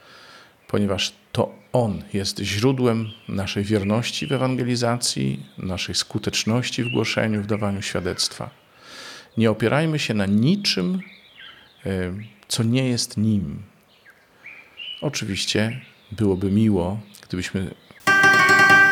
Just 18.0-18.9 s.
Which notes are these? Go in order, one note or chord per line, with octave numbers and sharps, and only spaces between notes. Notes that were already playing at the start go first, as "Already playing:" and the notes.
G4
G4
G4
F#4
G4
G4
G4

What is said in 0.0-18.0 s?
ponieważ to On jest źródłem naszej wierności w ewangelizacji, naszej skuteczności w głoszeniu, w dawaniu świadectwa. Nie opierajmy się na niczym, e, co nie jest Nim. Oczywiście byłoby miło, gdybyśmy